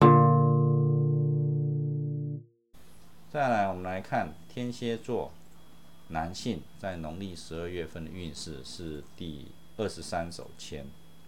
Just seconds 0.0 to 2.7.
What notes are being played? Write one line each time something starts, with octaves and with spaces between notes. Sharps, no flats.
A#2 D3